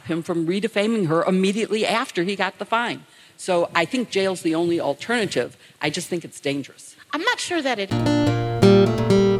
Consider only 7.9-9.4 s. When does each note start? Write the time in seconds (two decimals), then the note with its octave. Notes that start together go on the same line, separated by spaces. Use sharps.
7.91 A#2 D4
7.99 D#4
8.06 D4
8.27 A#2 A#3
8.62 A#2 G3
8.86 A3
8.98 A#2
9.10 G3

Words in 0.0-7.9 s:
him from redefaming her immediately after he got the fine. So I think jail's the only alternative. I just think it's dangerous. I'm not sure that it